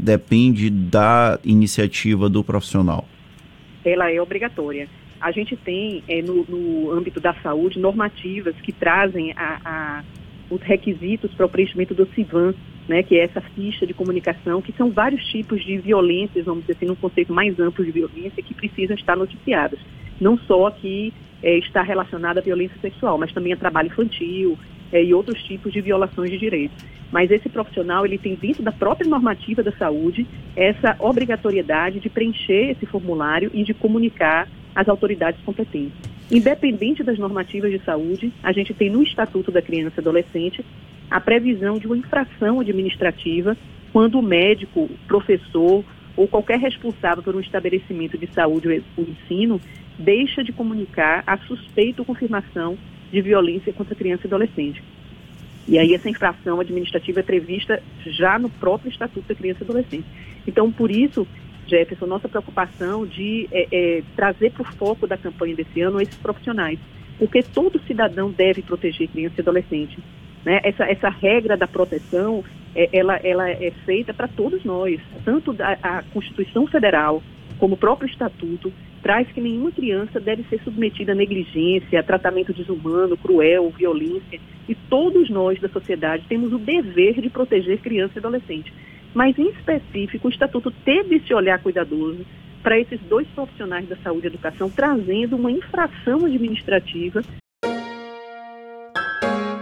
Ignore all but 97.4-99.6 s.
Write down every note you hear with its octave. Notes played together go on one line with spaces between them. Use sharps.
A#3 A#4
E6 G6 G#6
G#3 A#3 G#4 C#5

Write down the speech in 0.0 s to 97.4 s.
depende da iniciativa do profissional? Ela é obrigatória. A gente tem, é, no, no, âmbito da saúde, normativas que trazem a, a, os requisitos para o preenchimento do CIVAN, né, que é essa ficha de comunicação, que são vários tipos de violências, vamos dizer assim, num conceito mais amplo de violência, que precisam estar noticiadas. Não só que é, está relacionada à violência sexual, mas também a trabalho infantil é, e outros tipos de violações de direitos. Mas esse profissional, ele tem dentro da própria normativa da saúde essa obrigatoriedade de preencher esse formulário e de comunicar às autoridades competentes. Independente das normativas de saúde, a gente tem no Estatuto da Criança e Adolescente a previsão de uma infração administrativa quando o médico, professor ou qualquer responsável por um estabelecimento de saúde ou ensino deixa de comunicar a suspeita ou confirmação de violência contra criança e adolescente. E aí essa infração administrativa é prevista já no próprio Estatuto da Criança e Adolescente. Então, por isso, Jefferson, nossa preocupação de é, é, trazer para o foco da campanha desse ano esses profissionais, porque todo cidadão deve proteger criança e adolescente. Né? Essa, essa regra da proteção, é, ela, ela é feita para todos nós, tanto da, a Constituição Federal como o próprio Estatuto, traz que nenhuma criança deve ser submetida a negligência, a tratamento desumano, cruel, violência. E todos nós da sociedade temos o dever de proteger criança e adolescente. Mas, em específico, o Estatuto teve esse olhar cuidadoso para esses dois profissionais da saúde e educação, trazendo uma infração administrativa,